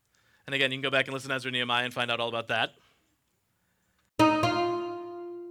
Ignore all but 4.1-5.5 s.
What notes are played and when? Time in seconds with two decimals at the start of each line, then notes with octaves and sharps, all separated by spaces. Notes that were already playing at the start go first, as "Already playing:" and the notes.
4.19 D#4
4.43 F4